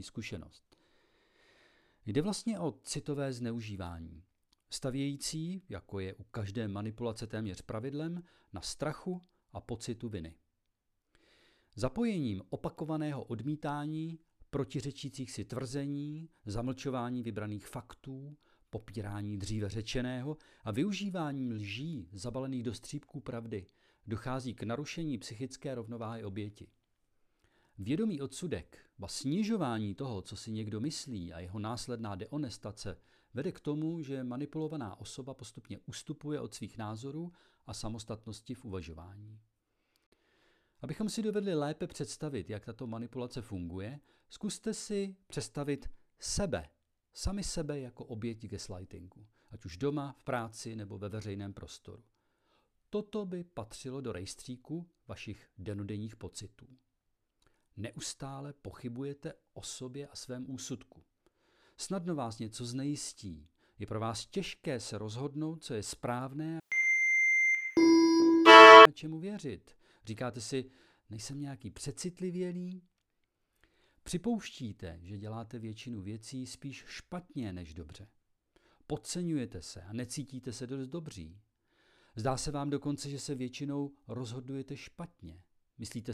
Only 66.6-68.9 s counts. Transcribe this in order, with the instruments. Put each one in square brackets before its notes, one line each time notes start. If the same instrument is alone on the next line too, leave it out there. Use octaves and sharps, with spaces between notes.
[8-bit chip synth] C7
E4
[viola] E4 A4 [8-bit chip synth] C#6 F6 A#6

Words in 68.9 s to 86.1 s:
a čemu věřit. Říkáte si, nejsem nějaký přecitlivělý? Připouštíte, že děláte většinu věcí spíš špatně než dobře. Podceňujete se a necítíte se dost dobří. Zdá se vám dokonce, že se většinou rozhodujete špatně. Myslíte